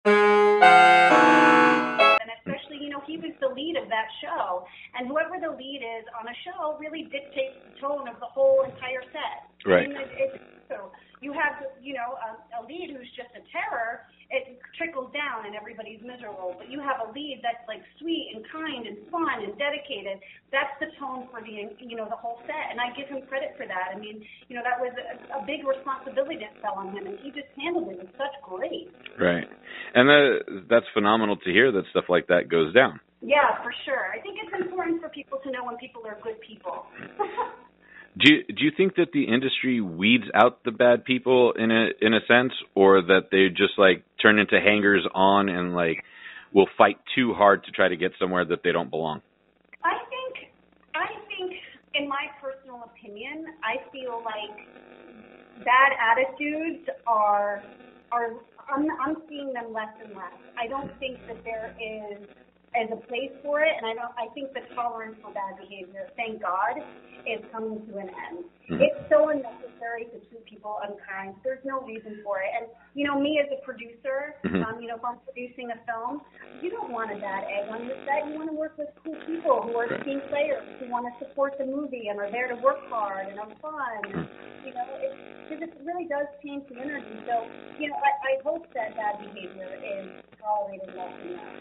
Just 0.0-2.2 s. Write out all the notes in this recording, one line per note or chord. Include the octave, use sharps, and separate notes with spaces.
G#3
F3 F#5
B2 D3 E3 D#4
G#3 C#5 E5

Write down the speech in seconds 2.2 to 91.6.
and especially you know he was the lead of that show, and whoever the lead is on a show really dictates the tone of the whole entire set. Right. I mean, it, it's so you have you know a, a lead who's just a terror. It trickles down and everybody's miserable. But you have a lead that's like sweet and kind and fun and dedicated. That's the tone for the you know the whole set, and I give him credit for that. I mean, you know that was a, a big responsibility that fell on him, and he just handled it with such grace. Right. And that that's phenomenal to hear that stuff like that goes down. Yeah, for sure. I think it's important for people to know when people are good people. Do you, do you think that the industry weeds out the bad people in a in a sense, or that they just like turn into hangers on and like will fight too hard to try to get somewhere that they don't belong? I think, I think, in my personal opinion, I feel like bad attitudes are are I'm, I'm seeing them less and less. I don't think that there is is a place for it, and I don't. I think the tolerance for bad behavior, thank God, is coming to an end. Mhm. It's so unnecessary to treat people unkind. There's no reason for it. And you know, me as a producer, Mhm. um, you know, if I'm producing a film, you don't want a bad egg on your set. You want to work with cool people who are Right. team players who want to support the movie and are there to work hard and have fun. Mhm. You know, it, because it really does change the energy. So, you know, I, I hope that bad behavior is tolerated less and less.